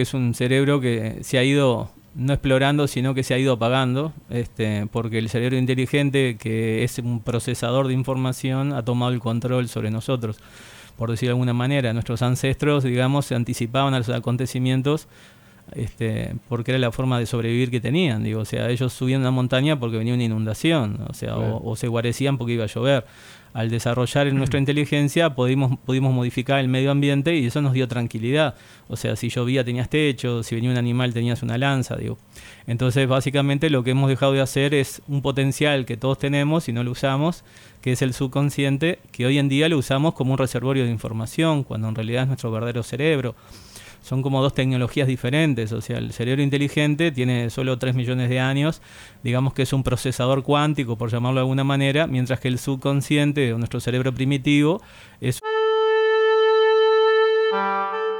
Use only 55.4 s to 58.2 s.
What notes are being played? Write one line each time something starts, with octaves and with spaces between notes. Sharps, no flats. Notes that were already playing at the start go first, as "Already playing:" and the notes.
A4
G3
A4